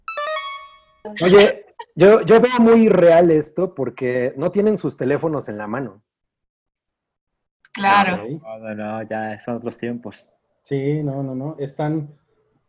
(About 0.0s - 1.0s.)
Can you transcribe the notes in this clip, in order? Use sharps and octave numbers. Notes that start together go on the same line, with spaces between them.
E6
D5
D#5
C#6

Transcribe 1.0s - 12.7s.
Oye, yo, yo veo muy real esto porque no tienen sus teléfonos en la mano. Claro. No, no, no, ya son otros tiempos. Sí, no, no, no. Están.